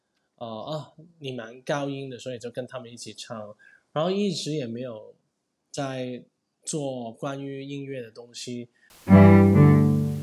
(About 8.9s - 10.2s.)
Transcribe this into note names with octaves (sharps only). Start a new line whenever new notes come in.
G2 E3 G3
D2 D3